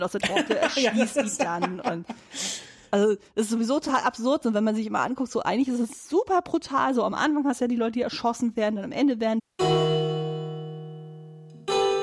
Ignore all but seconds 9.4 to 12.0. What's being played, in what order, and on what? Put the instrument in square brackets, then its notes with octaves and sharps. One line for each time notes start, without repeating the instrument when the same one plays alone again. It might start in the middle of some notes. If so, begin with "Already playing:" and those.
[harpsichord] D#3 E4 F#4
G4 A4 B4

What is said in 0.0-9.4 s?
aus der Torte erschießt Ja, die dann und Also das ist sowieso total absurd und wenn man sich immer anguckt, so eigentlich ist es super brutal. So am Anfang hast du ja die Leute, die erschossen werden, dann am Ende werden